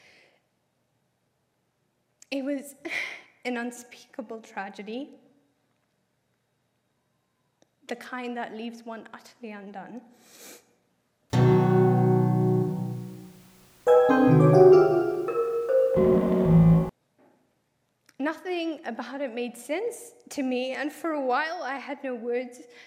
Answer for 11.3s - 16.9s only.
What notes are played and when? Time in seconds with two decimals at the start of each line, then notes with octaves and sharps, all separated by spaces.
11.33 B2 D#3 F#3
13.87 B4 D#5 G5 G#5 E6 G#6
14.09 C4 D4 A4 C6 D#6 G6
14.27 C3 D#3 F#4
14.40 C#5 D6
14.53 F#4 G4 E5 F#5 G5
14.72 F4 G#4 D6 E6 F6
15.28 A#4
15.69 C5
15.97 F#3 A3 A#3 F#4
16.45 A1 E3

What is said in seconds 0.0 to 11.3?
It was an unspeakable tragedy, the kind that leaves one utterly undone.